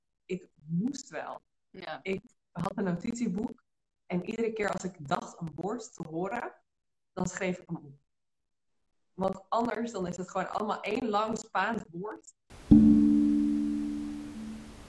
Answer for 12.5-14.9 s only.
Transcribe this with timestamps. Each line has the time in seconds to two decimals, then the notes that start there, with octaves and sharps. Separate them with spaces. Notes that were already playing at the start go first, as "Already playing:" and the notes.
12.71 A3 D4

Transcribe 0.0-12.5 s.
ik moest wel. Ja. Ik had een notitieboek. En iedere keer als ik dacht een woord te horen, dan schreef ik hem op. Want anders dan is het gewoon allemaal één lang Spaans woord.